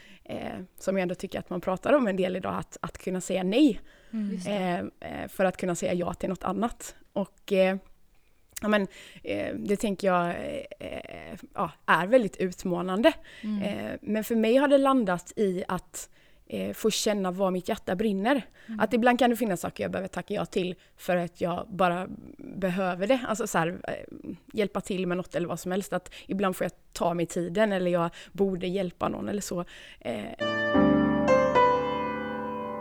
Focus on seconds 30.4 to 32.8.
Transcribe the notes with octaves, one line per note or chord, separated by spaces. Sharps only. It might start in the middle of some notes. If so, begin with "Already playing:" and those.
Already playing: A2 A3 D5
D2 D3 G3 C4
C5
B4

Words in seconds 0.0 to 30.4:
eh, som jag ändå tycker att man pratar om en del idag, att, att kunna säga nej Mm. Just det. eh, eh, för att kunna säga ja till något annat. Och eh, ja, men, eh, det tänker jag eh, eh, ja, är väldigt utmanande. Mm. Eh, men för mig har det landat i att eh, få känna var mitt hjärta brinner. Mm. Att ibland kan det finnas saker jag behöver tacka ja till för att jag bara behöver det. Alltså så här, eh, hjälpa till med något eller vad som helst. Att ibland får jag ta mig tiden eller jag borde hjälpa någon eller så.